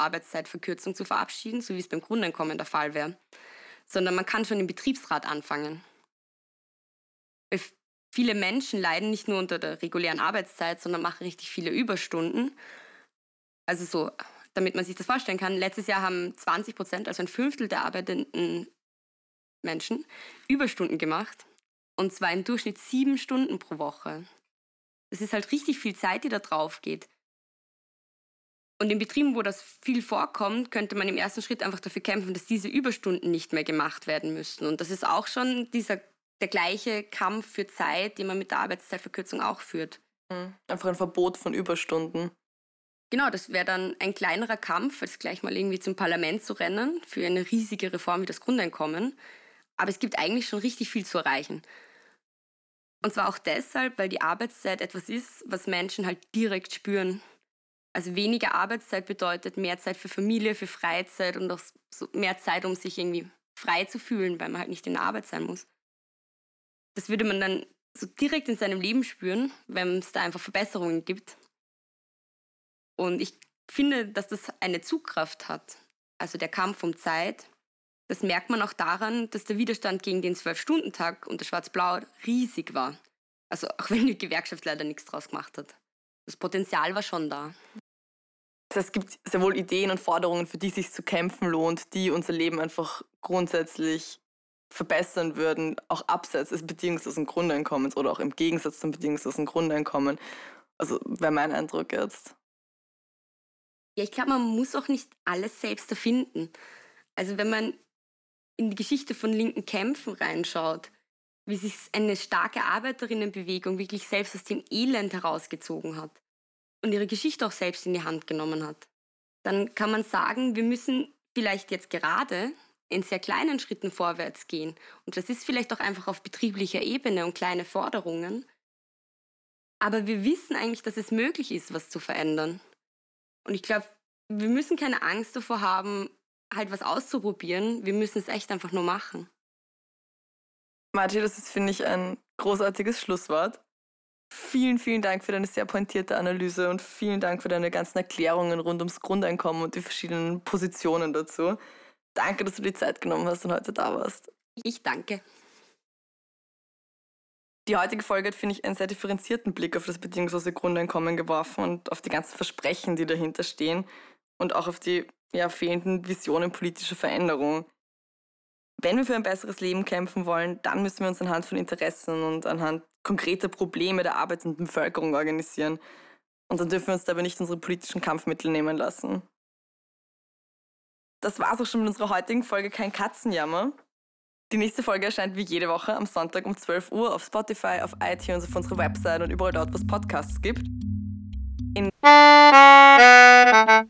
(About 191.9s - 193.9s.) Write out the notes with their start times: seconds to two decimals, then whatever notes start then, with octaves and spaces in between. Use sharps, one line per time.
192.05 D4
192.52 C#4
192.98 B3
193.45 B3
193.52 A3
193.68 A3